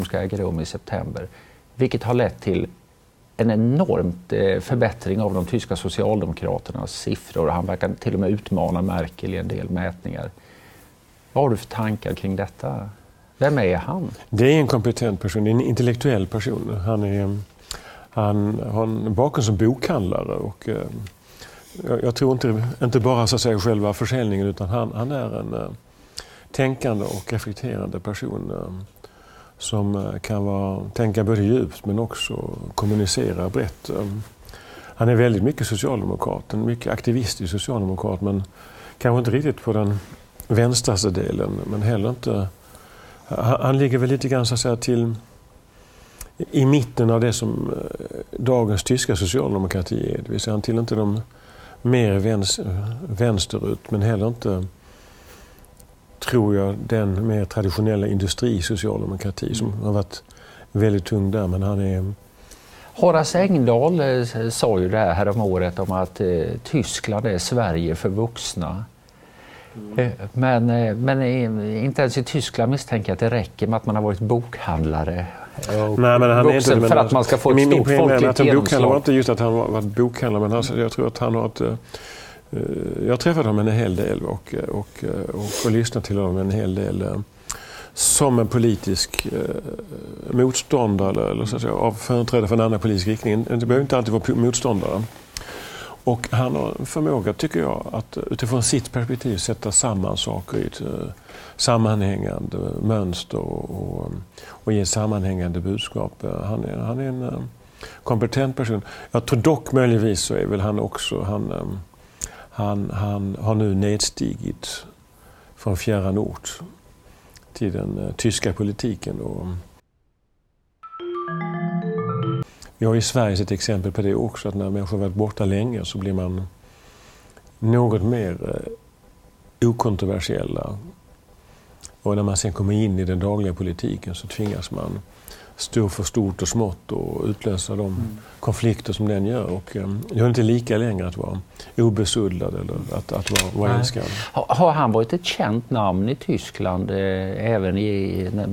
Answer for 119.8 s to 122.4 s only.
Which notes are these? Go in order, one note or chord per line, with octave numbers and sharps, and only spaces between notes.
E6
F4
D6
E3
G#3
F3
F3
A4
A#2
C3
E4